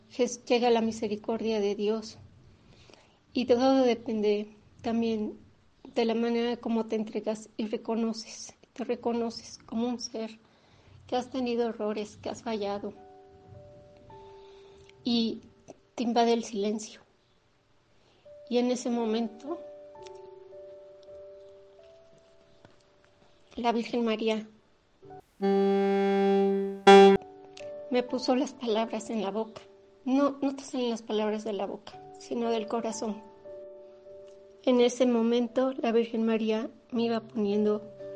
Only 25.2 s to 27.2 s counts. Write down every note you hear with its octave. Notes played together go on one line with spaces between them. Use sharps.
G3
G3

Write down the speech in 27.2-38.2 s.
me puso las palabras en la boca. No, no te salen las palabras de la boca, sino del corazón. En ese momento, la Virgen María me iba poniendo